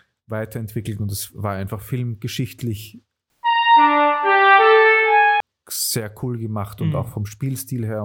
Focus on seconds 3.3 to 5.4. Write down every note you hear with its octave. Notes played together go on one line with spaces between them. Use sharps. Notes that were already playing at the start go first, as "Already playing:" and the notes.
A#5
D4
G4
A4
G#5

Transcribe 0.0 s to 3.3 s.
weiterentwickelt und es war einfach filmgeschichtlich